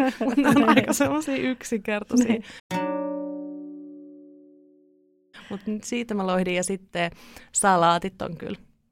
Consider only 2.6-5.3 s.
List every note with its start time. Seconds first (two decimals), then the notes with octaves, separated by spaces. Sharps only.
2.71 F#3 D4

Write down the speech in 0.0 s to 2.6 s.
ne on aika semmoisia yksinkertaisia. Niin.